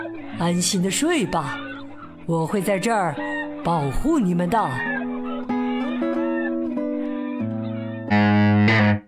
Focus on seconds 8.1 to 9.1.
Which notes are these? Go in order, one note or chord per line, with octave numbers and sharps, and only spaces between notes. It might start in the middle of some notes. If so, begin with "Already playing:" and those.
Already playing: G#2
A2
G#2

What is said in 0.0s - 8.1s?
安心的睡吧。”我会在这儿保护你们的。